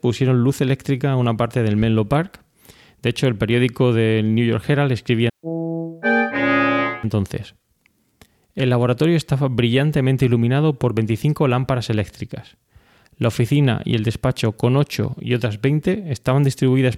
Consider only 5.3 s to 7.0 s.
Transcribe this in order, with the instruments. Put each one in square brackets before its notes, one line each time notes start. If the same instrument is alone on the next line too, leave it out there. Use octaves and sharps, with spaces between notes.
[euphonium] E3
[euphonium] A#3 [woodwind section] G#4 D5 G5
[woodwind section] D2 A#2 G#3 [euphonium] C#4